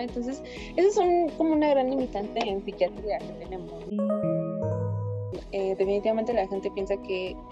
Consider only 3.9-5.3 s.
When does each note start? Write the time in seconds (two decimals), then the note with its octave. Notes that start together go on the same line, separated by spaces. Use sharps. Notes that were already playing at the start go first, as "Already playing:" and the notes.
Already playing: G#3
3.99 C#5
4.10 D#5
4.23 E3
4.62 G#2 A#4
4.71 B4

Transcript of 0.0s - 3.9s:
Entonces, eso es un, como una gran limitante en psiquiatría que tenemos.